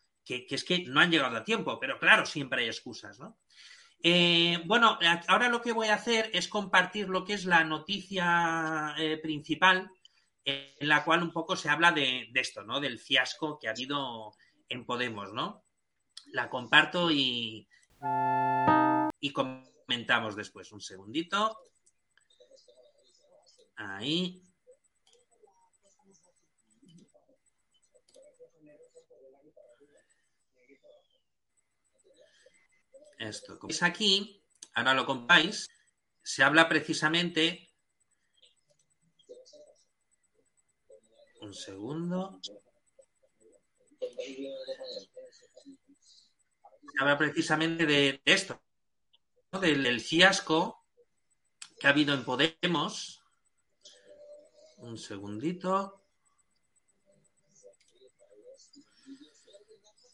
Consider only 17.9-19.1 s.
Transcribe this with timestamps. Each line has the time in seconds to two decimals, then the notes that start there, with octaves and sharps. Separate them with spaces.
18.04 C3 F5 A5
18.67 D#4